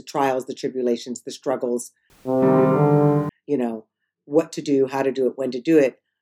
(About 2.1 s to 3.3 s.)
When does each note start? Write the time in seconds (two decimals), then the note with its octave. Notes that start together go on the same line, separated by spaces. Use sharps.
2.26 C3
2.42 D#3 G3
2.52 G#3
2.58 D#3 G3
2.74 D3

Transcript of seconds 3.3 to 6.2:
you know, what to do, how to do it, when to do it.